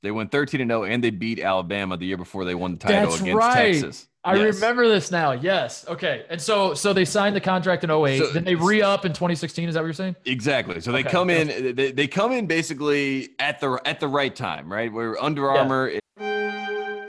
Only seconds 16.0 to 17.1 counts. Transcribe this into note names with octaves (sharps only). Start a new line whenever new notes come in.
G#3 G5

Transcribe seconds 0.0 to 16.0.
They went 13 and 0 and they beat Alabama the year before they won the title That's against right. Texas. I yes. remember this now. Yes. Okay. And so so they signed the contract in 08. So, then they re-up in 2016. Is that what you're saying? Exactly. So they okay. come in they, they come in basically at the at the right time, right? Where Under Armour yeah.